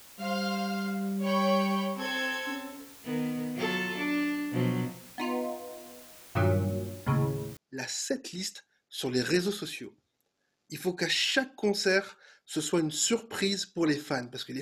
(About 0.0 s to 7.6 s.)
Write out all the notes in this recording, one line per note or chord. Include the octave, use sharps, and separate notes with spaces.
G3 C5 F5
C#5 G5 B5
C4 A4 G#6
C#4
D#3 B3
F#3 F4 A4
D4
B2 F3 F#3
B3 D#4 F4
G2 A#2 D#3 F#3
D#2 A2 C#3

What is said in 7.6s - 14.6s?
la setlist sur les réseaux sociaux. Il faut qu'à chaque concert, ce soit une surprise pour les fans, parce que les